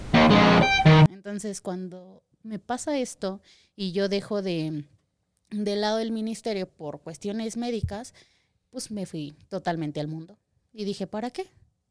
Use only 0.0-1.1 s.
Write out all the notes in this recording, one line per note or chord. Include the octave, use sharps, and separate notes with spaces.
D#2
F2 G#3
G5
D#3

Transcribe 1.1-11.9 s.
Entonces cuando me pasa esto y yo dejo de, de lado el ministerio por cuestiones médicas, pues me fui totalmente al mundo. Y dije, ¿para qué?